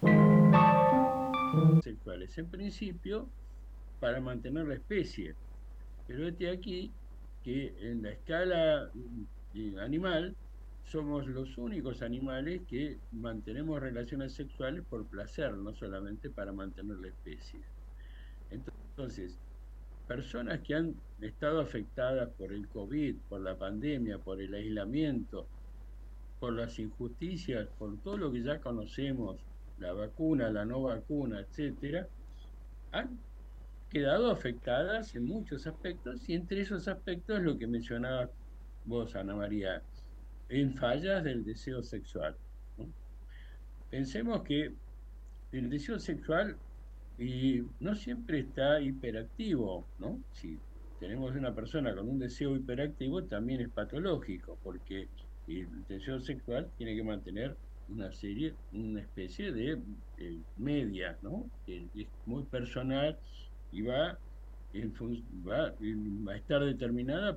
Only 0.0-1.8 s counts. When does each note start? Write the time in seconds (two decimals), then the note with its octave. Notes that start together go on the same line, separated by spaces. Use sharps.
0.03 D#3 F3 G#3 C6 B6
0.52 C5 D5 A5 C#6 D#6
0.92 C4
1.34 D6
1.53 D#3 E3